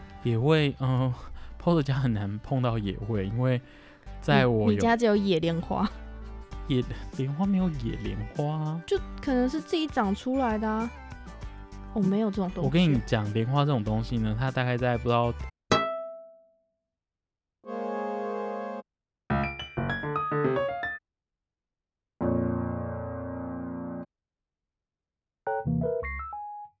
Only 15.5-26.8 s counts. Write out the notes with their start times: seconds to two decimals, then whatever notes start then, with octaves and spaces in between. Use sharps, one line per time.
15.72 E5
17.64 G#3 A#3 G#4 C5 C#5
19.30 C#2
19.44 D7
19.59 F#7
19.77 F#1
19.90 G#6
20.03 D3
20.16 D#6
20.31 D3
20.44 C3
20.56 C#5
20.68 F5
20.83 A6
22.21 F2 A#2 C#5
25.47 A4 C#5 G5 A#5 F#6
25.65 D#2 C3 E3 A#3
25.81 A#4 B4 E5
26.02 C#2 C#6 A#6 C7
26.19 E6
26.33 G#5